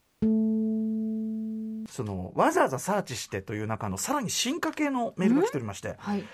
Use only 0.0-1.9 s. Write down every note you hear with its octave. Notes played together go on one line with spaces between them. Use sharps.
A3